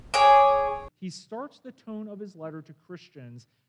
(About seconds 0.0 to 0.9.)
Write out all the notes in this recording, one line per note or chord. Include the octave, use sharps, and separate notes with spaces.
G#4 C#5 D6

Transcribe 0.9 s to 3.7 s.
he starts the tone of his letter to Christians